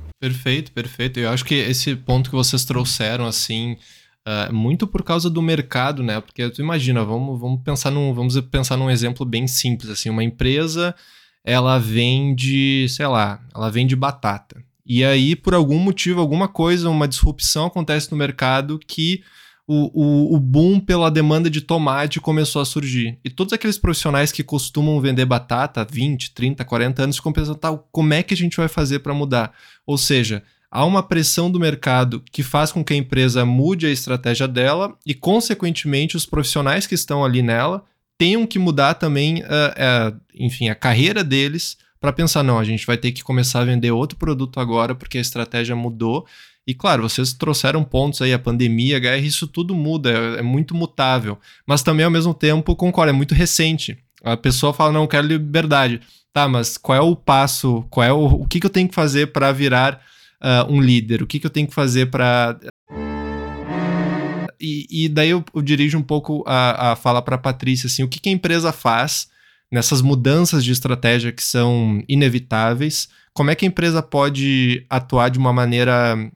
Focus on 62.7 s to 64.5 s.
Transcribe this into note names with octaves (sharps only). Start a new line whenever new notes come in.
D2 A4
D3 D#3 F3 D#4 F#4